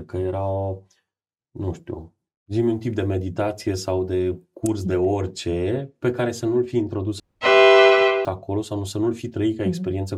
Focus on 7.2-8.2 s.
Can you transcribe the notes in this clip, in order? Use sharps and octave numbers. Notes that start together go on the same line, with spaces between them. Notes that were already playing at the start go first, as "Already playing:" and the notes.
G4 B4 E5 C6